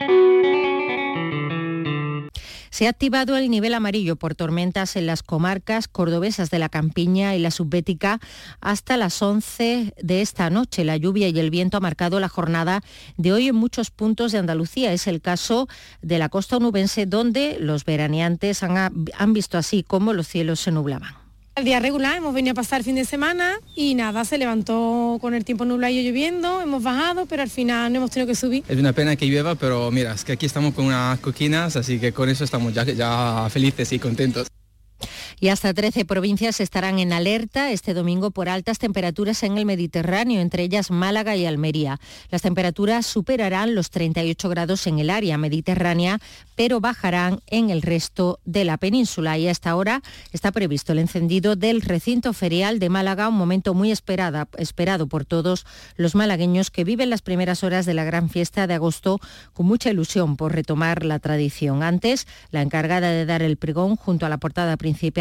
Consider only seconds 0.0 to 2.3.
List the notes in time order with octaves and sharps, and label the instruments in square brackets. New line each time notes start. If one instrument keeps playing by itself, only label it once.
[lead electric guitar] C#4
[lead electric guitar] B3 [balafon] F#4
[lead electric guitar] C#4
D4
C#4
D4
B3
C#4
E3
D3
E3
D3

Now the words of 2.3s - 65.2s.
Se ha activado el nivel amarillo por tormentas en las comarcas cordobesas de la Campiña y la Subbética hasta las 11 de esta noche. La lluvia y el viento ha marcado la jornada de hoy en muchos puntos de Andalucía. Es el caso de la costa onubense donde los veraneantes han, han visto así como los cielos se nublaban. El día regular, hemos venido a pasar el fin de semana y nada, se levantó con el tiempo nublado y lloviendo, hemos bajado, pero al final no hemos tenido que subir. Es una pena que llueva, pero mira, es que aquí estamos con unas coquinas, así que con eso estamos ya, ya felices y contentos. Y hasta 13 provincias estarán en alerta este domingo por altas temperaturas en el Mediterráneo, entre ellas Málaga y Almería. Las temperaturas superarán los 38 grados en el área mediterránea, pero bajarán en el resto de la península. Y hasta ahora está previsto el encendido del recinto ferial de Málaga, un momento muy esperado por todos los malagueños que viven las primeras horas de la gran fiesta de agosto con mucha ilusión por retomar la tradición. Antes, la encargada de dar el pregón junto a la portada principal